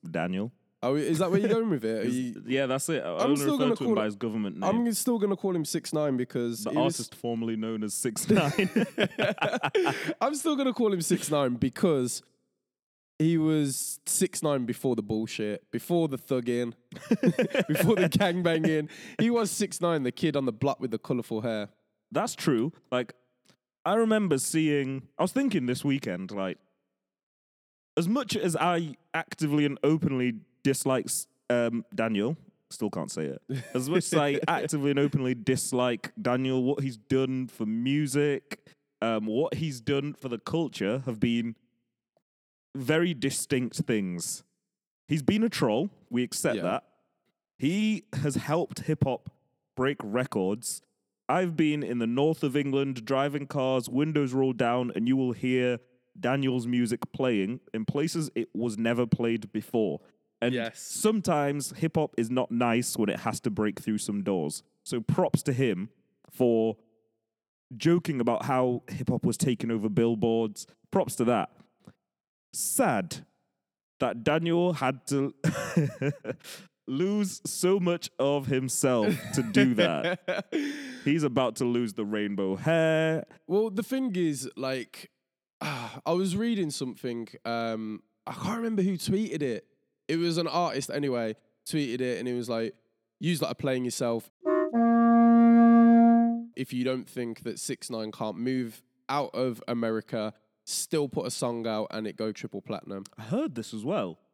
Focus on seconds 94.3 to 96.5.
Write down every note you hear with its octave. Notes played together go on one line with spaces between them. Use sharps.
D#4 F4 F#4
A#3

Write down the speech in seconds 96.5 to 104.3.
If you don't think that Six Nine can't move out of America, still put a song out and it go triple platinum." I heard this as well.